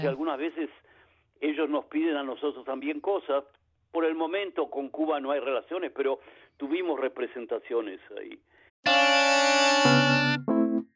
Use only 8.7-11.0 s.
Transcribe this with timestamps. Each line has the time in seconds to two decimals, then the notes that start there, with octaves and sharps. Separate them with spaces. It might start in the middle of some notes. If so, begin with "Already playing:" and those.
8.87 C#4 D4 F5
9.85 C#3 B3 F6
10.48 A3 C4 E4